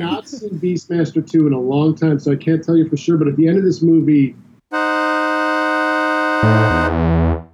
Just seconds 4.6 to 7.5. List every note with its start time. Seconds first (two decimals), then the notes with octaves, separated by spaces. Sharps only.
4.73 D#4 C5 F#5
6.43 A2
6.70 E2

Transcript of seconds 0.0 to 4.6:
not seen Beastmaster 2 in a long time, so I can't tell you for sure. But at the end of this movie,